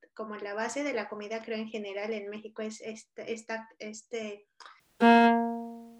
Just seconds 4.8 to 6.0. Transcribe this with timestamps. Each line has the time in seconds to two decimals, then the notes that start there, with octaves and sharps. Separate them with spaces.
5.01 A#3